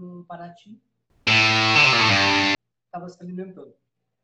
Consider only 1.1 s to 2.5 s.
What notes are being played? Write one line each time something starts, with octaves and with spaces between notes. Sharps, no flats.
A2
D3
C3
A#2
A2
G2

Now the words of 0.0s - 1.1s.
um parati,